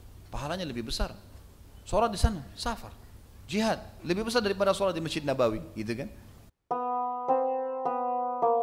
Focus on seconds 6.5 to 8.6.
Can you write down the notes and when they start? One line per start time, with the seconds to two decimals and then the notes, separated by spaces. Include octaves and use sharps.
6.71 B3
7.28 C4
7.85 B3
8.42 A#3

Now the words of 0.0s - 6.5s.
Pahalanya lebih besar. Sholat di sana, safar jihad lebih besar daripada sholat di masjid Nabawi gitu kan?